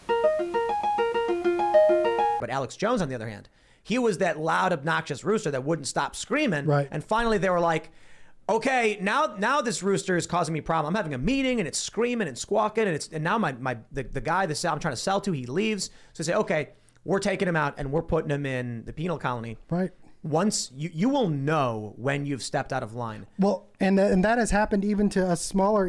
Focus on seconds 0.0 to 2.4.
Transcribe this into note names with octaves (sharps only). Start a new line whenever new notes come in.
A#4
D#5
F4
A#4
G#5
G#5
A#4
A#4
F4
F4
G#5
D#5
F4
A#4
G#5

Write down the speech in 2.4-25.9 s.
But Alex Jones, on the other hand, he was that loud, obnoxious rooster that wouldn't stop screaming. Right. And finally they were like, okay, now now this rooster is causing me problem. I'm having a meeting and it's screaming and squawking and it's and now my my the, the guy the I'm trying to sell to he leaves. So I say, okay, we're taking him out and we're putting him in the penal colony. Right. Once you you will know when you've stepped out of line. Well, and and that has happened even to us smaller.